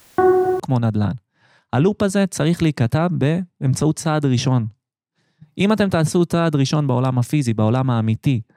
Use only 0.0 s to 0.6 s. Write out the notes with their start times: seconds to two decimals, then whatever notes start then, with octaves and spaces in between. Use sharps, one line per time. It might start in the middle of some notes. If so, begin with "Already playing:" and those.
0.18 F#4